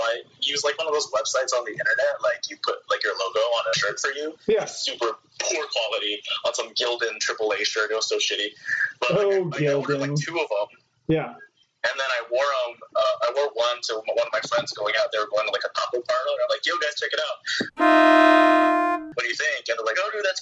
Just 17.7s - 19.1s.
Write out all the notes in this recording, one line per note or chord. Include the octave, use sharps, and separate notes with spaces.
D#4 F4 E5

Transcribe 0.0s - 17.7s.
I used like one of those websites on the internet, like you put like your logo on a shirt for you. Yeah. Super poor quality on some Gildan AAA shirt. It was so shitty. But like, Oh, I, I ordered like two of them. Yeah. And then I wore them. Uh, I wore one to one of my friends going out. They were going to like a taco parlor. I'm like, "Yo, guys, check it out.